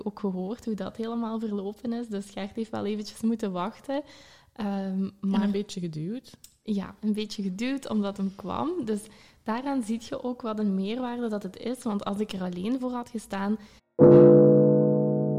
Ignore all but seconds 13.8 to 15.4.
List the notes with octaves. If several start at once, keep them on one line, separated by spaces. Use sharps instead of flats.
D3 G#3 B3 F4 B4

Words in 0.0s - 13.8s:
ook gehoord hoe dat helemaal verlopen is. Dus Gert heeft wel eventjes moeten wachten. Um, maar en een beetje geduwd. Ja, een beetje geduwd omdat hem kwam. Dus daaraan zie je ook wat een meerwaarde dat het is. Want als ik er alleen voor had gestaan,